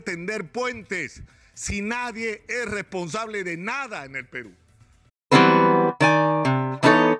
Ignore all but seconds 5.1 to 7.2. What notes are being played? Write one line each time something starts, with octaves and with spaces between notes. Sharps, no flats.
E3 F#3 G3 B3 C4 B4
D#3 D5 G#5
C3
E3 B3 D4 D#4 A4 C#5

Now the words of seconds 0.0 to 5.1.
tender puentes si nadie es responsable de nada en el Perú.